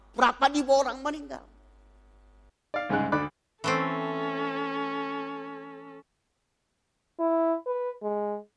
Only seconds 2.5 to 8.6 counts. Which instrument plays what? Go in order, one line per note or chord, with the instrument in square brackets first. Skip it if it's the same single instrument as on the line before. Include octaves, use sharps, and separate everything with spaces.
[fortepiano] D5 F5
C2 G#2 C#3 G#3 F#6
D2 D3 D5 B5 D6 F#6
[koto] E3 A3 C4 [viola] C#4 A4
[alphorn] E4
B4
G#3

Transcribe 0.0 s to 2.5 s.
Berapa ribu orang meninggal.